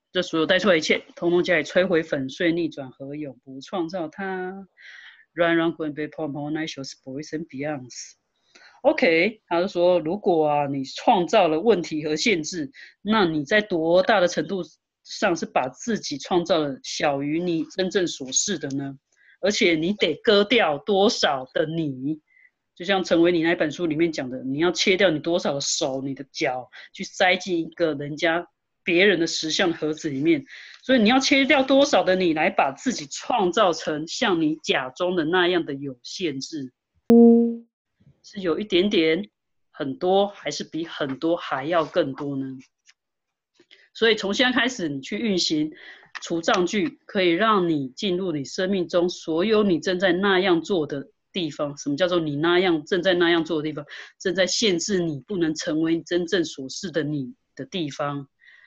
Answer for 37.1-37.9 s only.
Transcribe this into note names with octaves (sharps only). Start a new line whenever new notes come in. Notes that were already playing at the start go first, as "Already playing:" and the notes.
Already playing: A#3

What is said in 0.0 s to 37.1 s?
这所有带出来一切，通通加以摧毁、粉碎、逆转和永不创造它。Run, run, go and bad, p o p on, I shows boys and beyonds. OK，他就说，如果啊，你创造了问题和限制，那你在多大的程度上是把自己创造了小于你真正所示的呢？而且你得割掉多少的你？就像成为你那本书里面讲的，你要切掉你多少的手、你的脚，去塞进一个人家别人的实像盒子里面。所以你要切掉多少的你，来把自己创造成像你假装的那样的有限制，